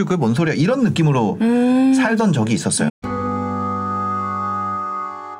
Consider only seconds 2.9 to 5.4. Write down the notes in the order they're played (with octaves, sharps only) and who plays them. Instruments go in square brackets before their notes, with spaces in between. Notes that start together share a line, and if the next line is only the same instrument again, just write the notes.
[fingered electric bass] G2 [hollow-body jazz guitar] B3 [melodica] D4 F#4 G#4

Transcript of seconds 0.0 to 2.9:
그게 뭔 소리야. 이런 느낌으로 음. 살던 적이 있었어요.